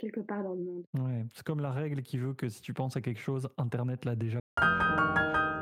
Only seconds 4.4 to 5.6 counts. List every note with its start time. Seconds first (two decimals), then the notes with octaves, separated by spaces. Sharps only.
4.57 F6
4.62 F1 D#6 G6
4.80 D#6 G6
4.89 D#3
4.98 C#6 F6
5.16 D#3 F6 G#6
5.34 D#6 G6